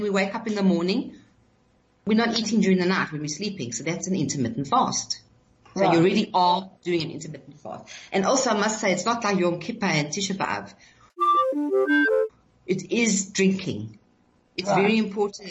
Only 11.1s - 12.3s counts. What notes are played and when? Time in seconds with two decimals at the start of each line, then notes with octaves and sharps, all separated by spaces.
11.18 F4 D6
11.36 C5
11.53 D4
11.70 G4 C5
11.87 D4 G6
12.04 A4 C5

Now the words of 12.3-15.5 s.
it is drinking. It's right. very important,